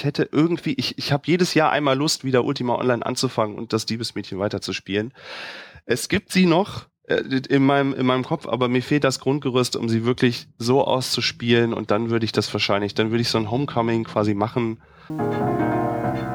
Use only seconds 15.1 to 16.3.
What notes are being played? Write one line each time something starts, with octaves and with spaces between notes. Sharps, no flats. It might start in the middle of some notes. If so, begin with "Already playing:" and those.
Already playing: D#3
A#2 G#4
G#4
C2
F4
A#2 D#4
F4
A#2
C2